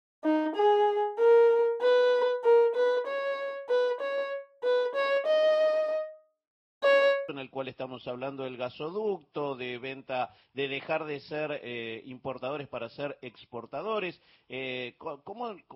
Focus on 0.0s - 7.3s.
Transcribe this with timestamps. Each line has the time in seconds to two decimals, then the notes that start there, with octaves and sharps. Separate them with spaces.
0.24 D#4
0.55 G#4
1.18 A#4
1.81 B4
2.44 A#4
2.75 B4
3.07 C#5
3.69 B4
4.01 C#5
4.63 B4
4.95 C#5
5.26 D#5
6.83 C#5